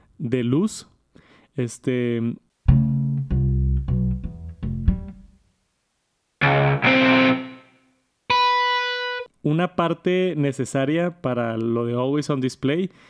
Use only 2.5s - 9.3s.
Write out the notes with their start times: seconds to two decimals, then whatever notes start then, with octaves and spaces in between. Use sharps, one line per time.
2.68 C#3 A3
3.30 C2 F4
3.88 B1 F#3
4.24 E2
4.63 F1
4.88 G3
6.42 C#2
6.84 B1 C4
8.30 B4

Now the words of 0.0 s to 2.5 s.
de luz este,